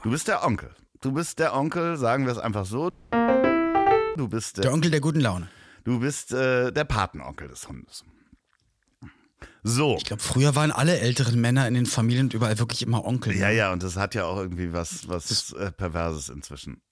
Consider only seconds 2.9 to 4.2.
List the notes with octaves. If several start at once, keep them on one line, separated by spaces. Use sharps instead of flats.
A#3
C4
E4
G4
G4
A4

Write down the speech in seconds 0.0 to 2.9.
Du bist der Onkel. Du bist der Onkel, sagen wir es einfach so.